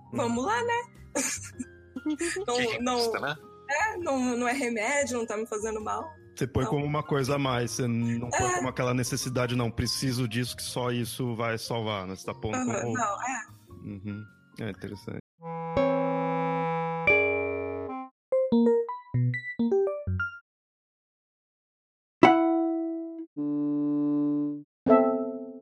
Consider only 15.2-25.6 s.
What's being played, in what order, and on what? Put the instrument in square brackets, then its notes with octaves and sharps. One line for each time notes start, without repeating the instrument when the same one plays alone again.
[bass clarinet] E3
[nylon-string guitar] C4 C#5
[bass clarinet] F#2 [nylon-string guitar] G#4 D5 [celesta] D7
[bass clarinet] C4
[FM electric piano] C5
A#3
A#4
B5
B2
B6
A#3
G4
D5
F#2
F6
[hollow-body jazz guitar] E4 F#5
[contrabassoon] D3
[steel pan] B3 C4 A4 E5